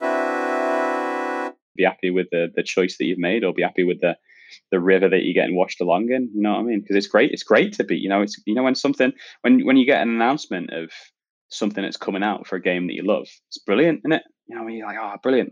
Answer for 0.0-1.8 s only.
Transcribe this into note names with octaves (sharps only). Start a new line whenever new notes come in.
C4 D4 E4 F#4 B4 E5